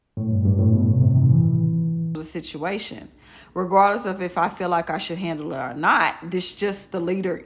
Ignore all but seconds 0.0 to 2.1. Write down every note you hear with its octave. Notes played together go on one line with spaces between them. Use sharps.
A2
G2
G2
A2
B2
C3
C3
D#3
E3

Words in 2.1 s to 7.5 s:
the situation. Regardless of if I feel like I should handle it or not, this just the leader